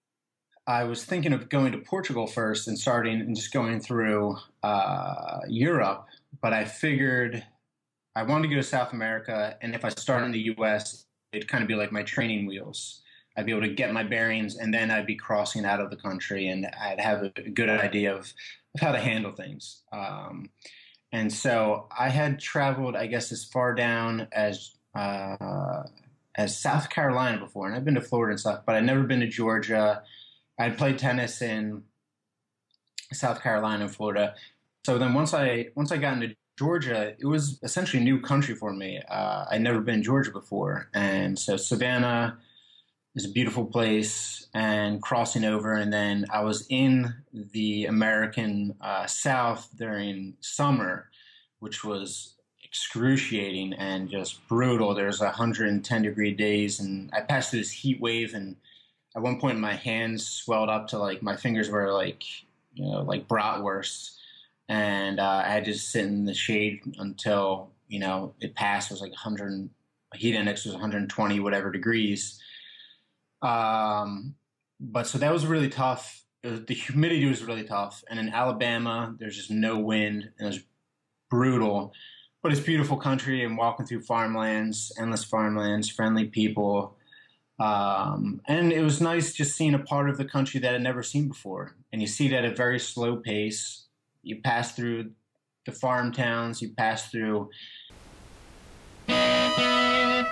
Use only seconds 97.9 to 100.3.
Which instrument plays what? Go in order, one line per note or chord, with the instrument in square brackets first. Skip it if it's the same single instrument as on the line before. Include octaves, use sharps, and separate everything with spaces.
[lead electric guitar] B3 D#4 [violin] D#5 B5
[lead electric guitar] B3 [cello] E5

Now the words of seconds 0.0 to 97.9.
I was thinking of going to Portugal first and starting and just going through uh, Europe. But I figured I wanted to go to South America, and if I start in the U.S., it'd kind of be like my training wheels. I'd be able to get my bearings, and then I'd be crossing out of the country, and I'd have a good idea of, of how to handle things. Um, and so I had traveled, I guess, as far down as uh, as South Carolina before, and I've been to Florida and stuff, but I'd never been to Georgia. I'd played tennis in South Carolina and Florida. So then once I once I got into Georgia, it was essentially new country for me. Uh, I'd never been in Georgia before, and so Savannah is a beautiful place. And crossing over, and then I was in the American uh, South during summer, which was excruciating and just brutal. There's 110 degree days, and I passed through this heat wave, and at one point my hands swelled up to like my fingers were like you know like bratwurst and uh, I had to sit in the shade until you know it passed. It was like 100. Heat index was 120 whatever degrees. Um, but so that was really tough. Was, the humidity was really tough, and in Alabama, there's just no wind, and it was brutal. But it's beautiful country, and walking through farmlands, endless farmlands, friendly people. Um, and it was nice just seeing a part of the country that I'd never seen before. And you see it at a very slow pace. You pass through the farm towns, you pass through